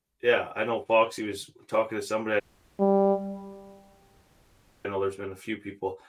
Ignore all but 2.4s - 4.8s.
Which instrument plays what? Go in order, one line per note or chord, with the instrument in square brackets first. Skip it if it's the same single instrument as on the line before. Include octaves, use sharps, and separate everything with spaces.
[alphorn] G3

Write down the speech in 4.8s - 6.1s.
I know there's been a few people.